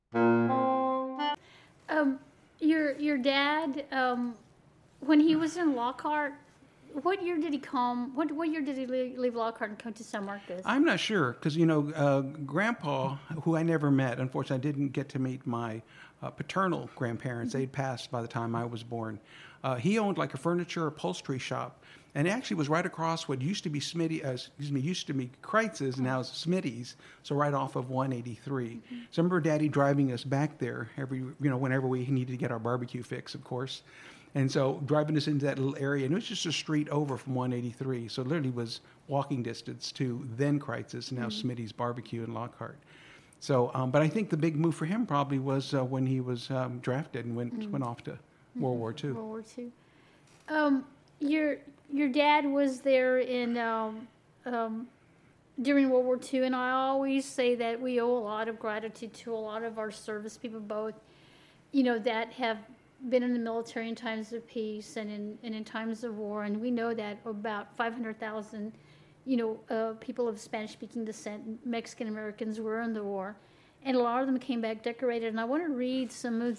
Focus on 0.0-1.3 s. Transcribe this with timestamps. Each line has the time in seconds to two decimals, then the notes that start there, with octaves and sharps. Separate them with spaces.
0.15 A#2
0.49 C4
1.18 D4